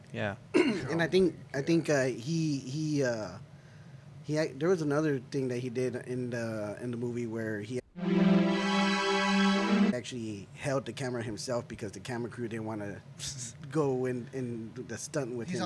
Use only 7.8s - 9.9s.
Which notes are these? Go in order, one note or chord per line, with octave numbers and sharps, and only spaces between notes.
F3 G3 E4
G3 G#5 B5 C#6 E6 G6
G3 G#3 A#3 E4